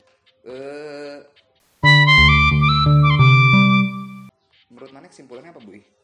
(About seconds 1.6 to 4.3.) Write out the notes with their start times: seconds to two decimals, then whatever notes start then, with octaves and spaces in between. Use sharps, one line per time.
1.83 D3 B5
2.06 C6
2.18 D2
2.29 D6
2.51 D2
2.61 D6
2.69 E6
2.86 D3
3.03 D6
3.10 C6
3.18 C3 D6
3.53 G3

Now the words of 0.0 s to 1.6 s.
Eh